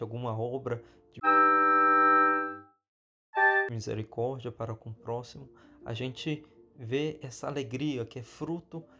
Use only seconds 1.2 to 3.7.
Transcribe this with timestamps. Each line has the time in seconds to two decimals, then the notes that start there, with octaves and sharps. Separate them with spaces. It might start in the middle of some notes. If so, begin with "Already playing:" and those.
1.24 G2 D#4 G5 E6
3.35 G4 D#5 G5 A5